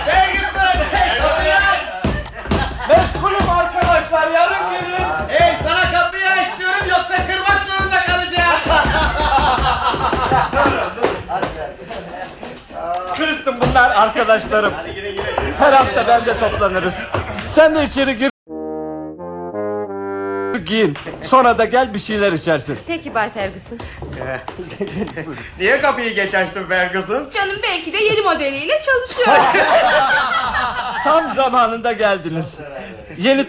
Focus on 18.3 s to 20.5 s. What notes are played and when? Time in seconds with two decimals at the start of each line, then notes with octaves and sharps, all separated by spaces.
18.49 D#2 D#3
19.17 F2 F3
19.51 G#2 G#3
19.85 G2 G3